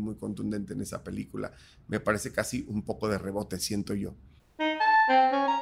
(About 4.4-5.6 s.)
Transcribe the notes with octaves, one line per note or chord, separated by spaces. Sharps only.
D#4
A5
C4
C#4
A#5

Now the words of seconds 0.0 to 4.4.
muy contundente en esa película. Me parece casi un poco de rebote, siento yo.